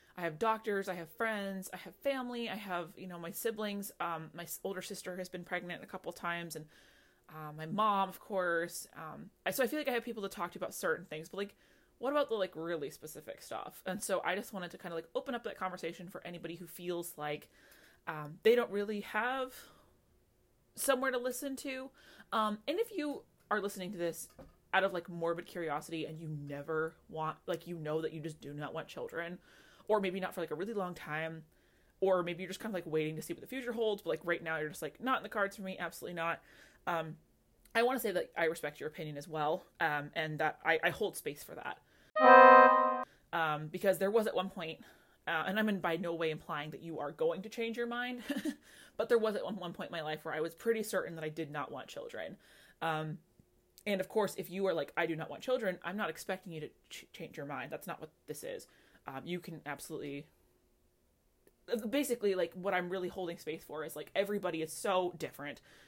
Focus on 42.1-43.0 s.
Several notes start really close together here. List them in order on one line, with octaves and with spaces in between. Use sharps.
D#5 C4 B3 C5